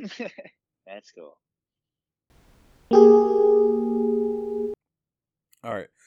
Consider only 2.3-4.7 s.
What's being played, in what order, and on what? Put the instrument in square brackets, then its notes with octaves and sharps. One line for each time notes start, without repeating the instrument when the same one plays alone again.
[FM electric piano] A#3 G4 G#4